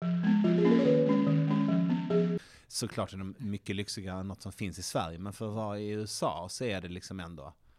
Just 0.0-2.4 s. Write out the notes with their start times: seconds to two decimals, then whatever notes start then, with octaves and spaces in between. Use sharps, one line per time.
0.02 F3
0.23 G#3 B3
0.44 F3 F4
0.58 G#4
0.65 A#3 C#4
0.71 A#4
0.79 C#5
0.85 D#3 B4
1.06 G#3 C#4
1.27 D#3
1.48 G#3 C#4
1.68 F3
1.90 B3
2.10 F3 G#4